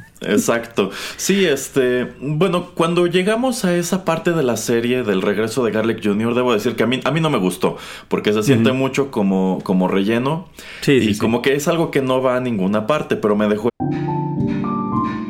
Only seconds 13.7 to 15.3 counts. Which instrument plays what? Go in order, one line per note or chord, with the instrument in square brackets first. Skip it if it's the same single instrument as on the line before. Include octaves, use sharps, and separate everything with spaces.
[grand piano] D3 F3 C4 D#4 G5
A5
A#2 G3 A#3 D4
D6
A#2 A3 D#4 C6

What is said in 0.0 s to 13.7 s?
Exacto. Sí, este, bueno, cuando llegamos a esa parte de la serie del regreso de Garlic Jr., debo decir que a mí, a mí no me gustó, porque se siente mucho como, como relleno sí, y como que es algo que no va a ninguna parte, pero me dejó